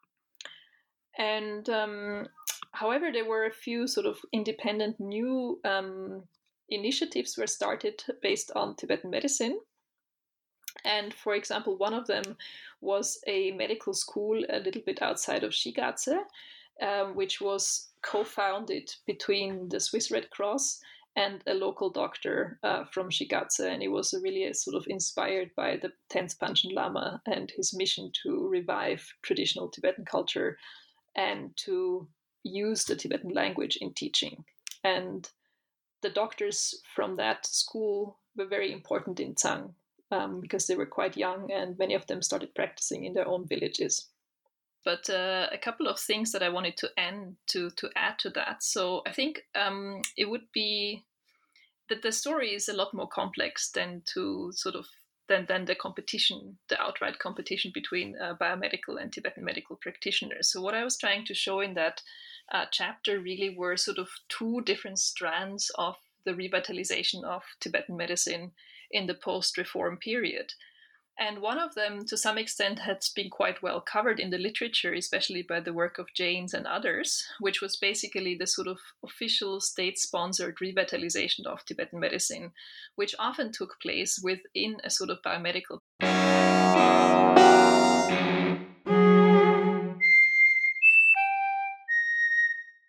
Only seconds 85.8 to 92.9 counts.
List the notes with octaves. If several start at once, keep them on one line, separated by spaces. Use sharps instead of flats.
F#2 F#3 C#4 D#4 C#5
B3 E4 D#5
F#4 G4 F5 A#5
F2 F#3 C#4
F#3 G#4
C7
E7
G5
A#6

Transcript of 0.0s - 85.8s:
And um, however, there were a few sort of independent new um, initiatives were started based on Tibetan medicine. And for example, one of them was a medical school a little bit outside of Shigatse, um, which was co-founded between the Swiss Red Cross and a local doctor uh, from Shigatse. And it was really sort of inspired by the 10th Panchen Lama and his mission to revive traditional Tibetan culture and to use the Tibetan language in teaching. And the doctors from that school were very important in Tsang um, because they were quite young and many of them started practicing in their own villages. But uh, a couple of things that I wanted to end to to add to that. So I think um, it would be that the story is a lot more complex than to sort of than, than the competition, the outright competition between uh, biomedical and Tibetan medical practitioners. So, what I was trying to show in that uh, chapter really were sort of two different strands of the revitalization of Tibetan medicine in the post reform period. And one of them, to some extent, has been quite well covered in the literature, especially by the work of Janes and others, which was basically the sort of official state sponsored revitalization of Tibetan medicine, which often took place within a sort of biomedical